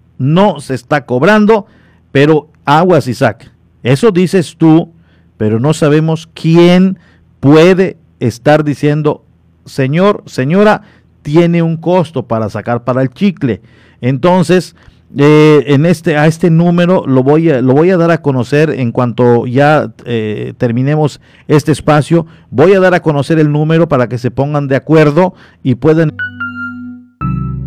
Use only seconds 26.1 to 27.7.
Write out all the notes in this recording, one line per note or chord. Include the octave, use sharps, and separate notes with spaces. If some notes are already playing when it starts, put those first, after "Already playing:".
Already playing: G2 B3
F#6
F6
C2 C3 D#3 F#3 E6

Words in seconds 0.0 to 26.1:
no se está cobrando, pero aguas Isaac, eso dices tú, pero no sabemos quién puede estar diciendo, señor, señora, tiene un costo para sacar para el chicle. Entonces, eh, en este, a este número lo voy a, lo voy a dar a conocer en cuanto ya eh, terminemos este espacio. Voy a dar a conocer el número para que se pongan de acuerdo y puedan